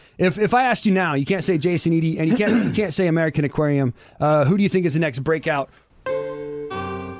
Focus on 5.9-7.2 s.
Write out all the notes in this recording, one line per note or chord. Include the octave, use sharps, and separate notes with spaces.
D3 A4 C5
F#2 C3 G4